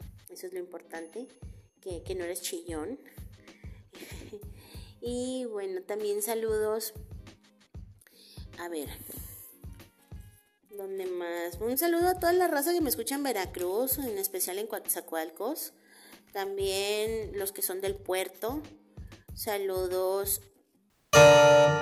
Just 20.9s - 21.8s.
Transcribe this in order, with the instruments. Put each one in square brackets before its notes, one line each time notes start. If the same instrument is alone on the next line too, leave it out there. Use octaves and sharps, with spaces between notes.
[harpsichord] D3 A#4 D5